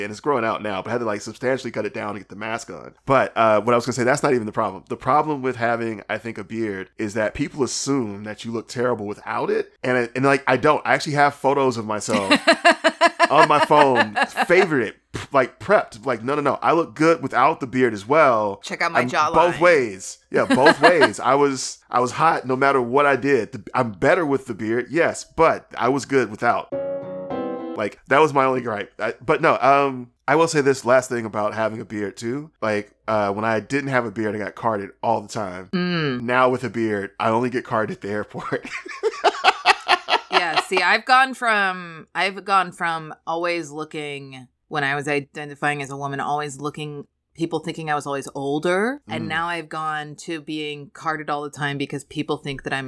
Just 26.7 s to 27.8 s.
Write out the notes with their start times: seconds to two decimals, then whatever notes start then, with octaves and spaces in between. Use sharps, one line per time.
26.72 F#2 D#3 F#3 C#4
27.01 F#2 D#3 F#3
27.30 D#3 G3 B3 C4 E4
27.59 B3 E4